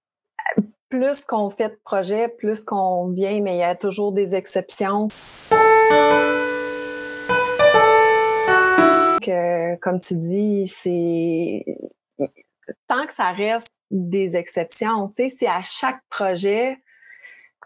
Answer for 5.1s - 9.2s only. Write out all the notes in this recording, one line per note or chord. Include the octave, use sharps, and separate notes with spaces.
A4
D4
B4
B4
D5
A4
F#4
E4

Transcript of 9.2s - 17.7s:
que, comme tu dis, c'est tant que ça reste des exceptions, tu sais, si à chaque projet,